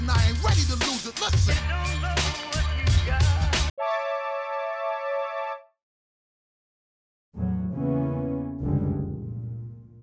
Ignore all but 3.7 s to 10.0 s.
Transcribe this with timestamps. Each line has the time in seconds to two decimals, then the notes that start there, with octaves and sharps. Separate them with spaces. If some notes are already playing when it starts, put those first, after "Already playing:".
3.78 C#5 E5 A5 D6
7.36 E2 A2 F#3
7.73 E2 C#3 E3 A#3 B3 C#4
8.62 F1 C#2 F#2 D3 G3 G#3
9.03 A#2